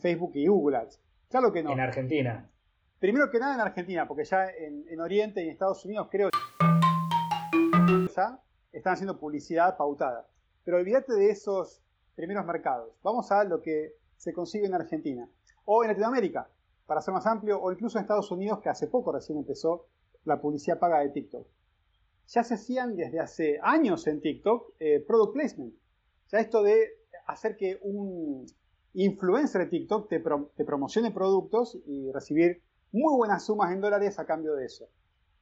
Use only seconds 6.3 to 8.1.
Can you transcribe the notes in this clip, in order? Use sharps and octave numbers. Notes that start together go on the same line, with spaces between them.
D6
E3
C6
A#5
G#5
E4
F3
F#4